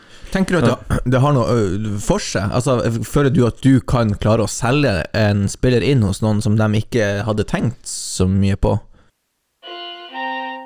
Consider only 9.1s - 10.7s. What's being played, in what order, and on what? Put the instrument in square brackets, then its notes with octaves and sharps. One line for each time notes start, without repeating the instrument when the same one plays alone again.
[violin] F4 F#6
C4 A#5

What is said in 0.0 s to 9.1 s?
Tenker du at det, det har noe ø, for seg? Altså, Føler du at du kan klare å selge en spiller inn hos noen som de ikke hadde tenkt så mye på?